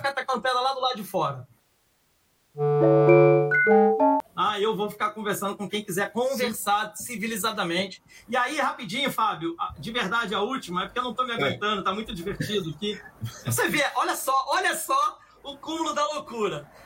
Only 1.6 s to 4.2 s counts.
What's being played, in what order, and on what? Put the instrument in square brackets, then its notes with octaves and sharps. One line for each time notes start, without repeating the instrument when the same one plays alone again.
[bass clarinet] D3
[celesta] E4 C#5 E5
F4 C#5 D7
F#6 C7
[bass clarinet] G#3 [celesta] A4 G5
[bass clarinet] C#4 [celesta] D#5 A5